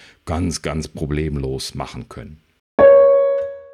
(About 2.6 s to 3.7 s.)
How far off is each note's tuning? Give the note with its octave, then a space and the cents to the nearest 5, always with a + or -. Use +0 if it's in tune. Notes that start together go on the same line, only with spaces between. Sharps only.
A#4 +40 C#5 +0